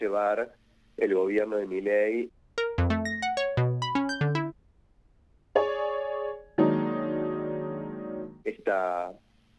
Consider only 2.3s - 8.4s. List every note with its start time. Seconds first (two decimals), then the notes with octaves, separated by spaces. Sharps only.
2.58 A#4
2.78 F2
2.90 A3
3.05 A#6
3.22 F#5
3.37 C#5
3.57 B2
3.82 B5
3.95 C#4
4.09 G6
4.21 D3
4.35 E4
5.55 G#4 C#5 D5 G#5
6.58 D#3 F#3 G#3 A#3 D4 D#4